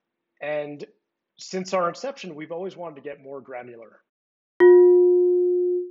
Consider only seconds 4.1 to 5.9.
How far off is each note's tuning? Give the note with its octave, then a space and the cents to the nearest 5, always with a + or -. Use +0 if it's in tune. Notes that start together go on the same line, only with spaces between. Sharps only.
F4 +40